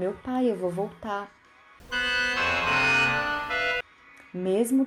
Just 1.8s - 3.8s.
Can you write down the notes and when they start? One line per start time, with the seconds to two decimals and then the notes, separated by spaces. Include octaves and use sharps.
1.91 B3 C5 F#6 G6
2.36 F2 G#4 C5 C#5 E6
2.66 C3 A#3 D4 A4 D#6 F#6
3.07 D4
3.49 B4 E5 F5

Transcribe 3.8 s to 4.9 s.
Mesmo